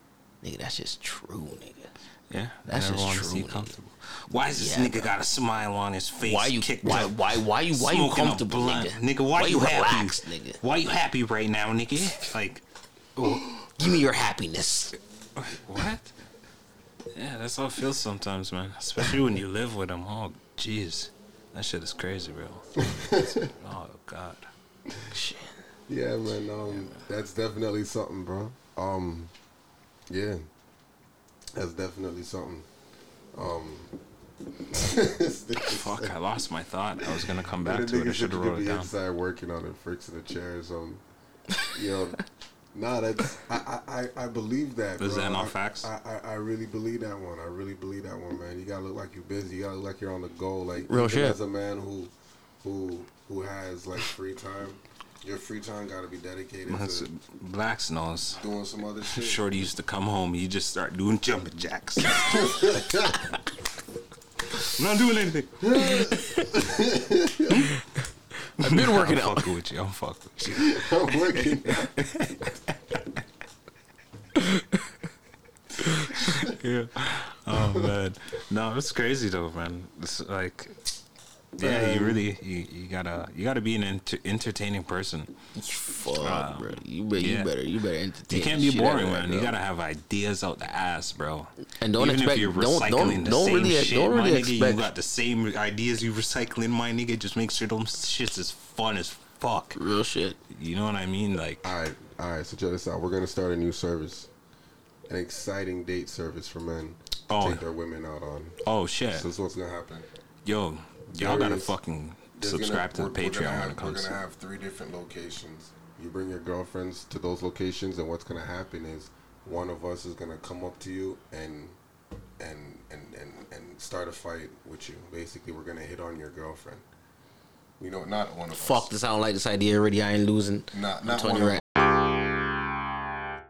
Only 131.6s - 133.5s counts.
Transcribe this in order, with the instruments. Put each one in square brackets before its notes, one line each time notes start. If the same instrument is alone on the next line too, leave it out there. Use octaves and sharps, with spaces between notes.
[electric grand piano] C#2 G4 D6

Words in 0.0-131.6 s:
nigga, that's just true, nigga. Yeah, That's just true, you comfortable. Why is this Yeah, nigga bro. got a smile on his face? Why you kicked why up, why why you why you comfortable, nigga? Nigga, why, you, happy? relaxed, nigga? Why you happy right now, nigga? Like, Give me your happiness. what? Yeah, that's how it feels sometimes, man. Especially when you live with them. Oh, jeez, that shit is crazy, bro. oh God. Shit. Yeah, man. Um, that's definitely something, bro. Um, yeah, that's definitely something. Um, Fuck, I lost my thought. I was gonna come back to it. I should have wrote it down. inside working on it, fixing the chairs. Um, you know, nah, that's I, I I- I believe that. Is bro. that not facts? I, I I really believe that one. I really believe that one, man. You gotta look like you're busy. You gotta look like you're on the go. Like Real shit. as a man who who who has like free time, your free time gotta be dedicated That's to Blacks knows. doing some other shit. Shorty used to come home. You just start doing jumping jacks. I'm not doing anything. I've been working I'm out. fucking with you. I'm fucking with you. I'm working. yeah. Oh man. No, it's crazy though, man. It's like, yeah, you really you, you gotta you gotta be an enter- entertaining person. Fuck, Um, bro. You better, yeah. you better, you better entertain. You can't be shit out of boring, that man. You gotta have ideas out the ass, bro. And don't Even expect- if you're don't- recycling don't- the don't same really- shit, don't my really nigga. expect- You got the same ideas you recycling, my nigga. Just make sure those shits is fun as fuck. real shit. You know what I mean? Like, All right, all right. So check this out. We're gonna start a new service, an exciting date service for men. to Oh. Take their women out on. oh shit, So this is what's gonna happen. yo, There y'all gotta is- fucking subscribe gonna- to the we're- we're gonna Patreon have- when it comes. We're gonna have three different locations. You bring your girlfriends to those locations, and what's gonna happen is one of us is gonna come up to you and and and and, and start a fight with you. Basically, we're gonna hit on your girlfriend. You know, not one of Fuck us. Fuck this. I don't like this idea already. I ain't losing. Not, I'm not telling one you of right.